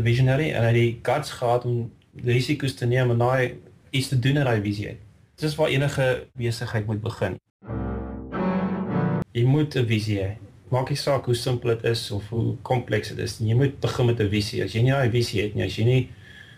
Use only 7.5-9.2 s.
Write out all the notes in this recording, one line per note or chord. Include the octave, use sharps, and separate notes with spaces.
C2 A2
F#1 E3 F#3 G3 A3
A#2 D3 F3 F#3 A3 B3